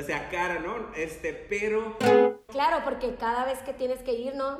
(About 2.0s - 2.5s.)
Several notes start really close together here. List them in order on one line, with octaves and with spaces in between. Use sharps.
C4 B3 G#4